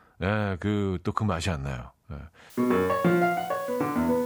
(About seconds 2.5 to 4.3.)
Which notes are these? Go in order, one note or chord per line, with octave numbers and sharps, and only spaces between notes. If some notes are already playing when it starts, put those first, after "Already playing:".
B2
F#2
C#5
F3
F5
F#5
C#5
B3
D3
E2
B3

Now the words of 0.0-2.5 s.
예, 그 또 그 맛이 안 나요. 예.